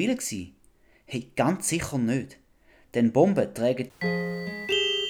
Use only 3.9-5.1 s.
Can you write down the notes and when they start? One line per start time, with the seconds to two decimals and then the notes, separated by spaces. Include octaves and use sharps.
4.01 F3 G#4 D#5 B6
4.47 G#3
4.69 G4 G#4 E7 F7 G7